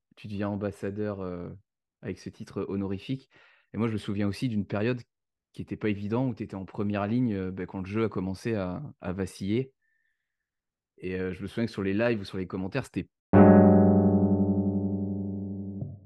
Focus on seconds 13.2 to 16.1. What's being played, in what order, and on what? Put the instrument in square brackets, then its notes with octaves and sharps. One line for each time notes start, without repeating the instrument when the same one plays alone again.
[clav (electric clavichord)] G2 F#3 G#3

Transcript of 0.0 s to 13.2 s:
tu deviens ambassadeur avec ce titre honorifique. Et moi, je me souviens aussi d'une période qui n'était pas évidente où tu étais en première ligne ben, quand le jeu a commencé à, à vaciller. Et je me souviens que sur les lives ou sur les commentaires, c'était.